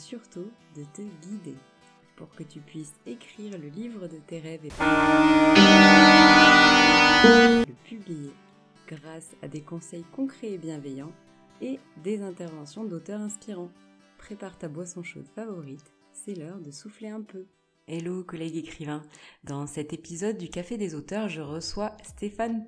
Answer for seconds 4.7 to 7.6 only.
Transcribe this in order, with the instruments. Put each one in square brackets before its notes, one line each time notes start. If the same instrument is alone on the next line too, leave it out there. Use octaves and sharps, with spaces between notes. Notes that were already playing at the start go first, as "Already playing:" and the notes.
[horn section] D#3 D4 [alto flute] D#4
[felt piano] G3 [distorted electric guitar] B3
[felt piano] A#3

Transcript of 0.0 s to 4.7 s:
surtout de te guider pour que tu puisses écrire le livre de tes rêves et